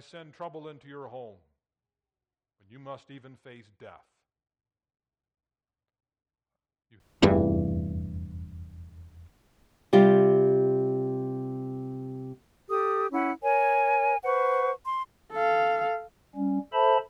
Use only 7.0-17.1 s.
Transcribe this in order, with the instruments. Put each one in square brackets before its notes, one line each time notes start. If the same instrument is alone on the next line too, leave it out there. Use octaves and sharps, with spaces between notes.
[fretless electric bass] F1 E2 G2 E3
[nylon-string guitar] C3 G3 F4 G4
[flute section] G4 A4 D#6
C#4 E4 F#5
A#4 C#5 G#5
B4 C5 F#5 C#6
C6
[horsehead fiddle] A4 F5
[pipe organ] G3 C#4
A4 C5 E5 A5 B5